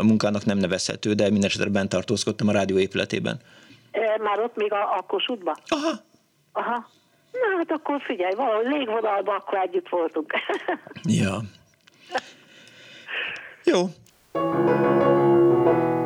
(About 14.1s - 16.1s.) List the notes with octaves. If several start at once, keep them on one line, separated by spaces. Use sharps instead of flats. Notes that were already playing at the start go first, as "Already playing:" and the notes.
E3 C#5
C#2
C#2 B4
C#2 C#5
C#2 C#5
C#2
C#2
B2
E3 B4 E5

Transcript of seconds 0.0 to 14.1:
munkának nem nevezhető, de minden esetre bent tartózkodtam a rádió épületében. E, Már ott még a, a Kossuthba? Aha, Aha. Na hát akkor figyelj, valahogy légvonalban akkor együtt voltunk. ja. Jó,